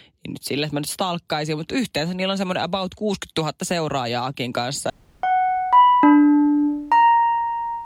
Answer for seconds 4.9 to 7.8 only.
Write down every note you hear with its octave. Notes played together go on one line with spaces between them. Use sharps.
F#5
B5
D4
A#5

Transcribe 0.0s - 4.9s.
niin nyt sille, että mä nyt stalkkaisin, mutta yhteensä niillä on semmoinen about 60 000 seuraajaa Akin kanssa.